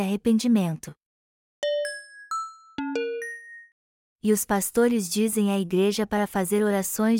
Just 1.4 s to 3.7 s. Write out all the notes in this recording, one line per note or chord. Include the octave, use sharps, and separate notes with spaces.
D5
G#6
E6
C#4
A#4
A#6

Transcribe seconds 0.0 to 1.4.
arrependimento.